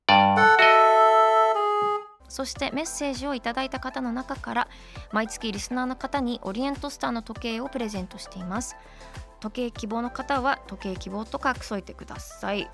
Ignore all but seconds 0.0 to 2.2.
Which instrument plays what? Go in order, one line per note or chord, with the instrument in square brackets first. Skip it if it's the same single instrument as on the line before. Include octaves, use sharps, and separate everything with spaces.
[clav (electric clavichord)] G2 D5
[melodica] A4 F#5
[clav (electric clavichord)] F#4 D#5 [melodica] A4 E5
[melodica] G#4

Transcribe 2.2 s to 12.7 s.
そしてメッセージをいただいた方の中から毎月リスナーの方にオリエントスターの時計をプレゼントしています。時計希望の方は時計希望と書き添えてください。